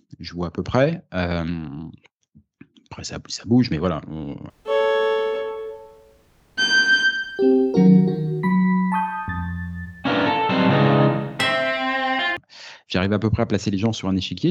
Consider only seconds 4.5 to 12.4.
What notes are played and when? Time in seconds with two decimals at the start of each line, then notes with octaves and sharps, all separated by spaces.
4.66 A4 C#5
6.59 G6
7.39 C4 G4
7.74 D#3 F#3 C#4 F#4 A#4
8.07 D#3 F#4
8.43 F#3 B5 B6
8.92 A5 C#6 D#6 G6
9.28 F2 A6
10.05 C#4 D4 E4 F4 A#4 B4
10.26 A4
10.49 F#3 G3 C4 D#4 B4 C5
10.69 C#3 E3 G#3 D4 D#4
11.40 C4 E5
12.19 F4